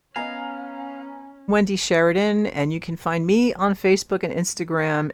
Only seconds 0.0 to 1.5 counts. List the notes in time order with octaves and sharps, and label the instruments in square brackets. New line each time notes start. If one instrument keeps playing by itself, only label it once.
[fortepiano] B3 D#5 [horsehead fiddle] C#4 [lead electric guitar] F5 [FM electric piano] G#5 A#5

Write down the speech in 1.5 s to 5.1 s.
Wendy Sheridan, and you can find me on Facebook and Instagram